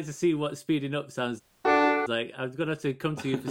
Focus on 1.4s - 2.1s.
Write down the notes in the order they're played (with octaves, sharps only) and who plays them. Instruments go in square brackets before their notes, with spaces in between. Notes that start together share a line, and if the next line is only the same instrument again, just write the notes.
[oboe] D4 [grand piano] F#4 A4